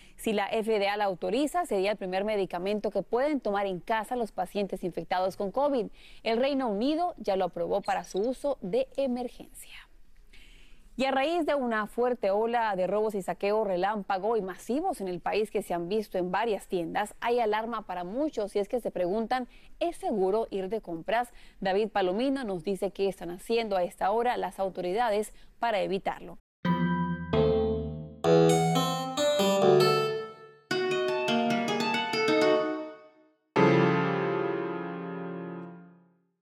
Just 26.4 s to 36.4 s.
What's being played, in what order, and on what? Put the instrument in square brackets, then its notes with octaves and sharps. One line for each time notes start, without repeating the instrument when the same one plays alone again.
[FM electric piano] E2 B5 G6 [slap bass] F3
[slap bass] D#2 [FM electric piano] A3 C4
[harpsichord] E2
F#5
C4
D4
G3
D2
A4
[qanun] F#4
D#5
A5
A#3
G3
G#4
A5
F#5
A4
D#4
F#4
[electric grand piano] C#3 F3 G3 E4 G4 A4